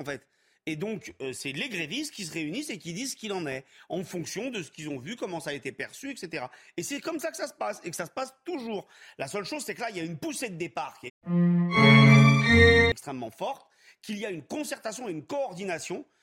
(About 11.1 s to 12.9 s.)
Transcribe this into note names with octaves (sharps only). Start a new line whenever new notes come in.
F3
C#3 A3 C#6 C7
D6
F2 A#3 A#4 A#6 C7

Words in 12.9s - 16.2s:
extrêmement forte, qu'il y a une concertation et une coordination.